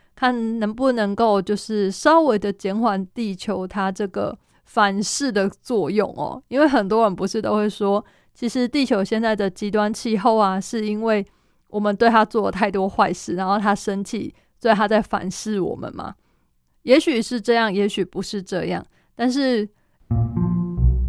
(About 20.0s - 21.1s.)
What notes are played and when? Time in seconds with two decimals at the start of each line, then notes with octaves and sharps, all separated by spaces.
20.11 A#2
20.37 F3
20.77 B1